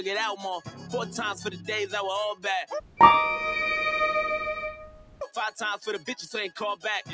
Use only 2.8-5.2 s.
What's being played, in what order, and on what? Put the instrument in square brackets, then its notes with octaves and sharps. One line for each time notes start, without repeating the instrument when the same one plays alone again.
[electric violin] D#5 D7 [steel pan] A#5 D6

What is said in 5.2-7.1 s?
Five times for the bitches who ain't called back.